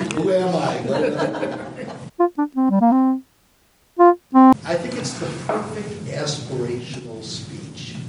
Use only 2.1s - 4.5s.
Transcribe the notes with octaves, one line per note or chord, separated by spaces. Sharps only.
F4
D4
C4
G3
A#3
C4
F4
C4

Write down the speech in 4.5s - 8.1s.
I think it's the perfect aspirational speech